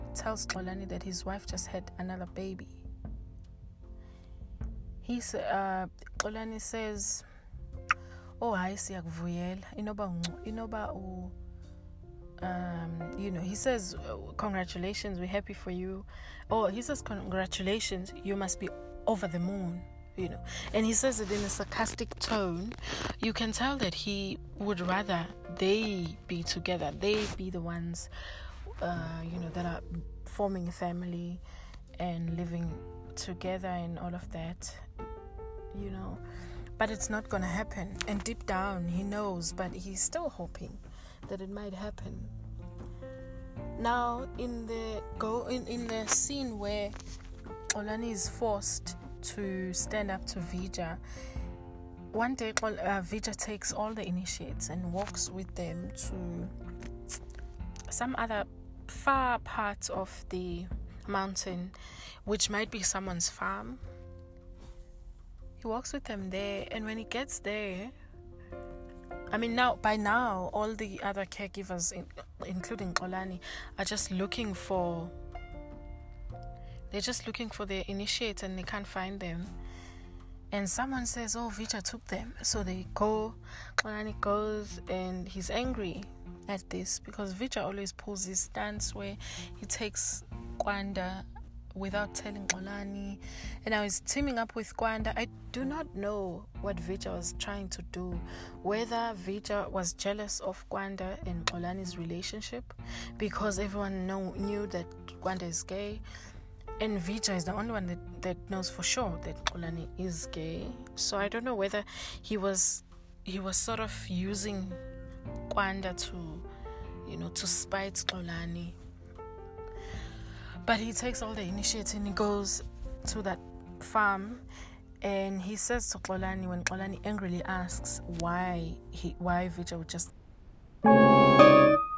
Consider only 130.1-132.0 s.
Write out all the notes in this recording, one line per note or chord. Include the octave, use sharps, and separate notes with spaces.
C#2 C3 A3 C#5 G#5 C#6
D#4 D5 D#6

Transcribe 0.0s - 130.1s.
tells Xolani that his wife just had another baby he's uh Xolani says oh hayi siyakuvuyela inoba inoba u um, you know, he says, Congratulations, we're happy for you. Or he says, Congratulations, you must be over the moon, you know. And he says it in a sarcastic tone. You can tell that he would rather they be together, they be the ones, uh, you know, that are forming a family and living together and all of that, you know. But it's not going to happen. And deep down, he knows, but he's still hoping that it might happen. Now, in the go in, in the scene where Xolani is forced to stand up to Vija, one day uh, Vija takes all the initiates and walks with them to some other far part of the mountain, which might be someone's farm. He walks with them there, and when he gets there, I mean, now by now, all the other caregivers, in, including Xolani, are just looking for. They're just looking for their initiates and they can't find them. And someone says, "Oh, Vija took them." So they go. Xolani goes and he's angry at this because Vija always pulls his stance where he takes Kwanda without telling Xolani, And I was teaming up with Kwanda. I do not know what Vija was trying to do. Whether Vija was jealous of Kwanda and Xolani's relationship because everyone know, knew that Kwanda is gay. And Vija is the only one that, that knows for sure that Xolani is gay. So I don't know whether he was he was sort of using Kwanda to you know to spite Xolani but he takes all the initiative and he goes to that farm and he says to Xolani when Xolani angrily asks why he why Vija would just